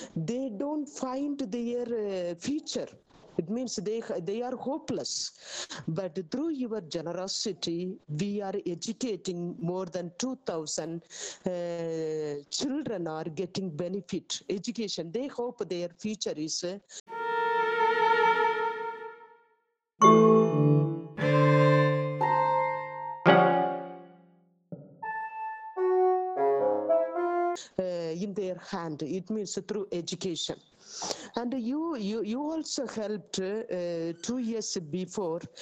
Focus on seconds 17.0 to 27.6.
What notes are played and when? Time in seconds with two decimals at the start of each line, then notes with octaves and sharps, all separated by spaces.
17.12 A4 A#4
20.02 E3 A3 G4 C#6
20.51 D3
21.17 D3 C5
22.21 C5 A5 A#5
23.26 F3 G3 C#4 F#5
25.03 A5
25.77 F#4
26.36 C#3
26.60 G#2
26.89 E4
27.16 F4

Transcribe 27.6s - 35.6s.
in their hand. It means through education. And you, you, you also helped uh, two years before